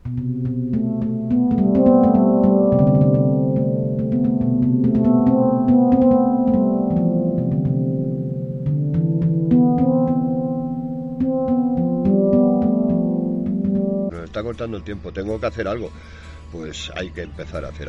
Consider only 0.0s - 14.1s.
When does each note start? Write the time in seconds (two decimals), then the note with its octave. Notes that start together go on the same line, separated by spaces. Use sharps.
0.05 B2
0.17 C3
0.45 B2
0.73 A3
1.02 A3
1.31 B3
1.51 A3
1.58 G3
1.75 C4
1.86 B3
2.03 A3
2.15 G3
2.44 G3
2.72 C3
2.79 D3
2.87 C3
2.95 D3
3.01 C3
3.14 C3
3.56 A3
3.99 A3
4.12 B3
4.25 A3
4.41 B2
4.62 C3
4.84 A3
4.95 A3
5.04 B3
5.27 C4
5.68 B3
5.92 C4
6.02 B3
6.11 A3
6.48 A3
6.54 G3
6.90 E3
6.96 F3
7.38 C3
7.52 D3
7.65 C3
8.66 D3
8.94 E3
9.22 E3
9.51 B3
9.78 C4
10.08 B3
11.20 C4
11.48 B3
11.77 F3
12.05 G3
12.33 B3
12.62 A3
12.90 F3
13.46 G3
13.65 G3
13.75 A3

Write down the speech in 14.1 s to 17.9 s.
nos está cortando el tiempo, tengo que hacer algo. Pues hay que empezar a hacer